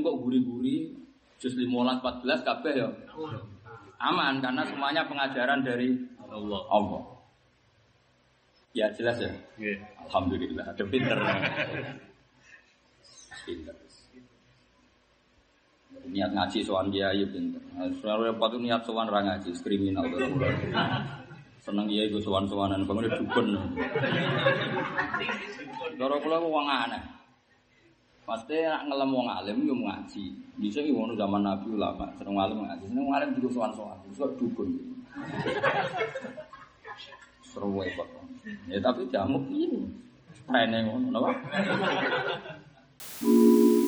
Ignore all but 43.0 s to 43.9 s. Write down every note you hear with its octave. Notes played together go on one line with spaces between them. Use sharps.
A#3 C#4 D4 F4 G#4 B5